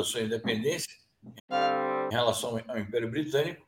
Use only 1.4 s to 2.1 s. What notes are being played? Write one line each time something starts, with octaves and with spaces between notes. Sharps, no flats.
D3 G3 C4 F5